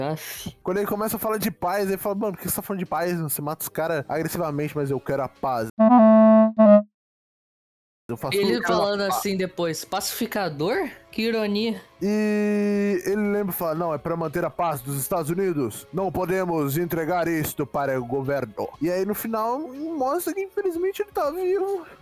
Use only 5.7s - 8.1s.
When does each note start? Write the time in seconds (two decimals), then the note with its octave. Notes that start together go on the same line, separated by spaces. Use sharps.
5.79 A3
5.89 B3
5.98 A3
6.58 A3
6.66 G#3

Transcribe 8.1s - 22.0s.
Eu faço Ele que falando quero a paz." assim depois, pacificador? Que ironia. E ele lembra e fala, não, é pra manter a paz dos Estados Unidos. Não podemos entregar isto para o governo. E aí no final mostra que infelizmente ele tá vivo.